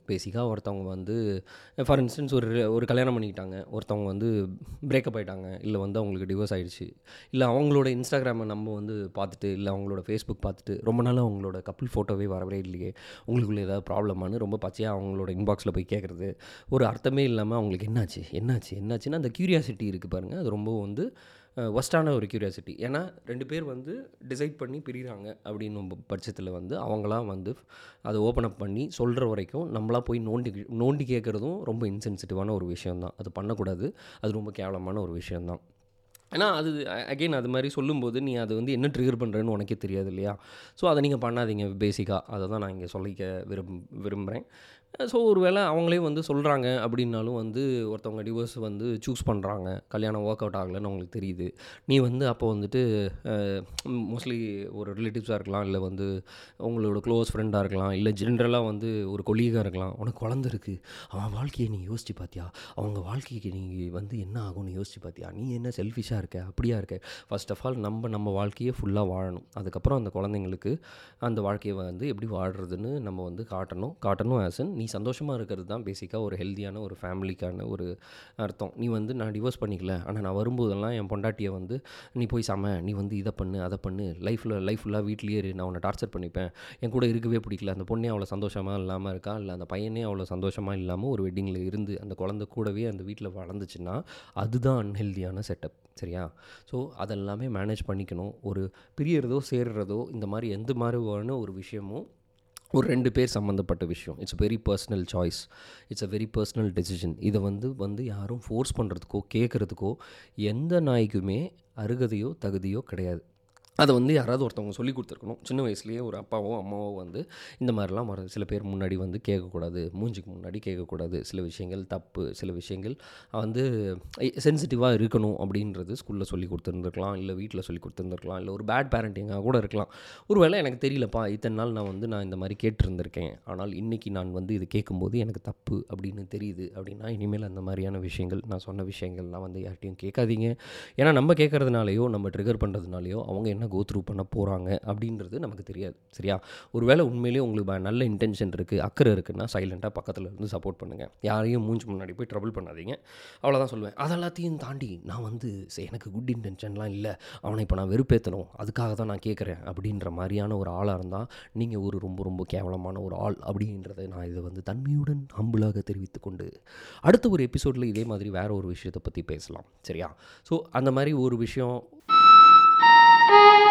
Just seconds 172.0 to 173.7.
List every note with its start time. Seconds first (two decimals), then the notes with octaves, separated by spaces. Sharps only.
172.11 E6
172.81 A#5
173.31 G#4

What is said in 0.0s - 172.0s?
பேசிக்காக ஒருத்தவங்க வந்து ஃபார் இன்ஸ்டன்ஸ் ஒரு ஒரு கல்யாணம் பண்ணிக்கிட்டாங்க. ஒருத்தவங்க வந்து பிரேக்கப் ஆகிட்டாங்க இல்லை வந்து அவங்களுக்கு டிவோர்ஸ் ஆகிடுச்சு இல்லை அவங்களோட இன்ஸ்டாகிராமை நம்ம வந்து பார்த்துட்டு இல்லை அவங்களோட ஃபேஸ்புக் பார்த்துட்டு ரொம்ப நாள் அவங்களோட கப்பிள் ஃபோட்டோவே வரவே இல்லையே. உங்களுக்குள்ளே ஏதாவது ப்ராப்ளமானு ரொம்ப பச்சையாக அவங்களோட இன்பாக்ஸில் போய் கேட்குறது ஒரு அர்த்தமே இல்லாமல் அவங்களுக்கு என்னாச்சு? என்னாச்சு? என்னாச்சுன்னா அந்த க்யூரியாசிட்டி இருக்குது பாருங்கள் அது ரொம்ப வந்து ஒஸ்டான ஒரு க்யூரியாசிட்டி ஏன்னா ரெண்டு பேர் வந்து டிசைட் பண்ணி பிரிகிறாங்க அப்படின்னு பட்சத்தில் வந்து அவங்களாம் வந்து அதை ஓப்பன் அப் பண்ணி சொல்கிற வரைக்கும் நம்மளாக போய் நோண்டி நோண்டி கேட்குறதும் ரொம்ப இன்சென்சிட்டிவான ஒரு விஷயந்தான் அது பண்ணக்கூடாது. அது ரொம்ப கேவலமான ஒரு விஷயந்தான் ஏன்னா அது அகைன் அது மாதிரி சொல்லும்போது நீ அது வந்து என்ன ட்ரிகர் பண்ணுறேன்னு உனக்கே தெரியாது இல்லையா? ஸோ அதை நீங்கள் பண்ணாதீங்க பேசிக்காக அதை தான் நான் இங்கே சொல்லிக்க விரும் விரும்புகிறேன் ஸோ ஒரு வேளை அவங்களே வந்து சொல்கிறாங்க அப்படின்னாலும் வந்து ஒருத்தவங்க டிவோர்ஸ் வந்து சூஸ் பண்ணுறாங்க கல்யாணம் ஒர்க் அவுட் ஆகலைன்னு அவங்களுக்கு தெரியுது. நீ வந்து அப்போ வந்துட்டு மோஸ்ட்லி ஒரு ரிலேட்டிவ்ஸாக இருக்கலாம் இல்லை வந்து உங்களோட க்ளோஸ் ஃப்ரெண்டாக இருக்கலாம் இல்லை ஜென்ரலாக வந்து ஒரு கொலீகாக இருக்கலாம். உனக்கு குழந்த இருக்குது அவன் வாழ்க்கையை நீ யோசிச்சு பார்த்தியா அவங்க வாழ்க்கைக்கு நீ வந்து என்ன ஆகும்னு யோசிச்சு பார்த்தியா நீ என்ன செல்ஃபிஷாக இருக்க? அப்படியா இருக்க? ஃபர்ஸ்ட் ஆஃப் ஆல் நம்ம நம்ம வாழ்க்கையை ஃபுல்லாக வாழணும். அதுக்கப்புறம் அந்த குழந்தைங்களுக்கு அந்த வாழ்க்கையை வந்து எப்படி வாழ்கிறதுன்னு நம்ம வந்து காட்டணும். காட்டணும் ஆசன் நீ சந்தோஷமாக இருக்கிறது தான் பேசிக்காக ஒரு ஹெல்த்தியான ஒரு ஃபேமிலிக்கான ஒரு அர்த்தம். நீ வந்து நான் டிவோர்ஸ் பண்ணிக்கல ஆனால் நான் வரும்போதெல்லாம் என் பொண்டாட்டியை வந்து நீ போய் சம நீ வந்து இதை பண்ணு அதை பண்ணு லைஃப்பில் லைஃப் ஃபுல்லாக வீட்லேயே இரு நான் உன்னை டார்ச்சர் பண்ணிப்பேன். என் கூட இருக்கவே பிடிக்கல அந்த பொண்ணே அவ்வளோ சந்தோஷமாக இல்லாமல் இருக்கா? இல்லை அந்த பையனே அவ்வளோ சந்தோஷமாக இல்லாமல் ஒரு வெட்டிங்கில் இருந்து அந்த குழந்தை கூடவே அந்த வீட்டில் வளர்ந்துச்சுன்னா அதுதான் அன்ஹெல்தியான செட்டப் சரியா? ஸோ அதெல்லாமே மேனேஜ் பண்ணிக்கணும். ஒரு பிரியறதோ சேர்றதோ இந்த மாதிரி எந்த மாதிரியான ஒரு விஷயமும் ஒரு ரெண்டு பேர் சம்மந்தப்பட்ட விஷயம். It's very personal choice it's a very personal decision இதை வந்து வந்து யாரும் ஃபோர்ஸ் பண்ணுறதுக்கோ கேட்குறதுக்கோ எந்த நாய்க்குமே அருகதையோ தகுதியோ கிடையாது. அதை வந்து யாராவது ஒருத்தவங்க சொல்லி கொடுத்துருக்கணும். சின்ன வயசுலேயே ஒரு அப்பாவோ அம்மாவோ வந்து இந்த மாதிரிலாம் வர சில பேர் முன்னாடி வந்து கேட்கக்கூடாது மூஞ்சிக்கு முன்னாடி கேட்கக்கூடாது. சில விஷயங்கள் தப்பு சில விஷயங்கள் வந்து சென்சிட்டிவாக இருக்கணும் அப்படின்றது ஸ்கூலில் சொல்லி கொடுத்துருந்துருக்கலாம் இல்லை வீட்டில் சொல்லி கொடுத்துருந்துருக்கலாம் இல்லை ஒரு பேட் பேரண்டிங்காக கூட இருக்கலாம். ஒரு வேளை எனக்கு தெரியலப்பா இத்தனை நாள் நான் வந்து நான் இந்த மாதிரி கேட்டிருந்திருக்கேன். ஆனால் இன்றைக்கி நான் வந்து இது கேட்கும்போது எனக்கு தப்பு அப்படின்னு தெரியுது அப்படின்னா இனிமேல் அந்த மாதிரியான விஷயங்கள் நான் சொன்ன விஷயங்கள்லாம் வந்து யார்கிட்டையும் கேட்காதீங்க. ஏன்னா நம்ம கேட்குறதுனாலையோ நம்ம ட்ரிகர் பண்ணுறதுனாலையோ அவங்க என்ன கோ த்ரூ பண்ண போகிறாங்க அப்படின்றது நமக்கு தெரியாது சரியா? ஒருவேளை உண்மையிலேயே உங்களுக்கு நல்ல இன்டென்ஷன் இருக்குது அக்கறை இருக்குன்னா சைலண்ட்டாக பக்கத்தில் இருந்து சப்போர்ட் பண்ணுங்கள் யாரையும் மூஞ்சி முன்னாடி போய் ட்ரபிள் பண்ணாதீங்க. அவ்வளோதான் சொல்லுவேன். அதெல்லாத்தையும் தாண்டி நான் வந்து சரி, எனக்கு குட் இன்டென்ஷன்லாம் இல்லை. அவனை இப்போ நான் வெறுப்பேற்றணும் அதுக்காக தான் நான் கேட்குறேன் அப்படின்ற மாதிரியான ஒரு ஆளாக இருந்தால் நீங்கள் ஒரு ரொம்ப ரொம்ப கேவலமான ஒரு ஆள் அப்படின்றத நான் இதை வந்து தன்மையுடன் ஹம்புளாக தெரிவித்து கொண்டு அடுத்த ஒரு எபிசோடில் இதே மாதிரி வேறு ஒரு விஷயத்தை பற்றி பேசலாம் சரியா? ஸோ அந்த மாதிரி ஒரு விஷயம்